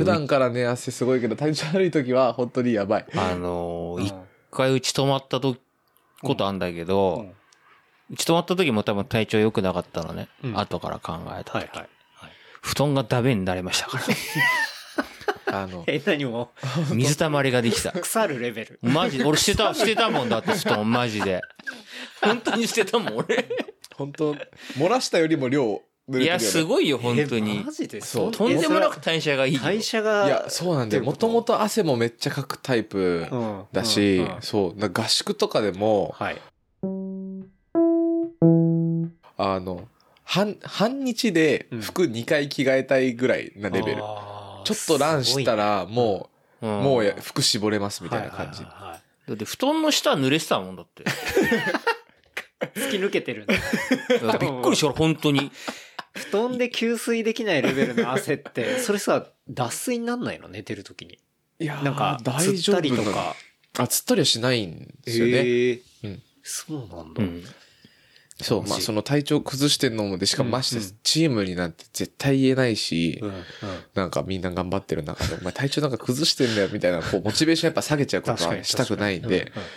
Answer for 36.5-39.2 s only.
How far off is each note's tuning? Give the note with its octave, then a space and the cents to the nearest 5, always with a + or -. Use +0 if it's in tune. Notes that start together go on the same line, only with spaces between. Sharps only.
G3 -45
E4 +20
E3 +5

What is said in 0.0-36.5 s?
普段からね、汗すごいけど、体調悪い時は本当にやばい。あのー、一回うち泊まったと、ことあんだけど、うち泊まった時も多分体調良くなかったのね。ん後から考えた時、はいはい。はい布団がダメになりましたからね。あの、え、何も、水たまりができた。腐るレベル。マジで、俺捨てた、 捨てたもんだって布団、マジで。本当に捨てたもん、俺。本当漏らしたよりも量。いや、すごいよ、本当えにマ。ジで？そうとんでもなく代謝がいいよ。代謝が。いや、そうなんだよ。もともと汗もめっちゃかくタイプだし、うんうんそう、合宿とかでも、はい。